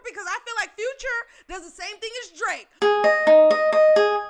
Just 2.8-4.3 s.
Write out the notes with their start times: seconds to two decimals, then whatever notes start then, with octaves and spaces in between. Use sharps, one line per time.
2.82 G#4
3.04 D#5
3.27 D#4
3.51 D#5
3.73 D#5
3.96 G#4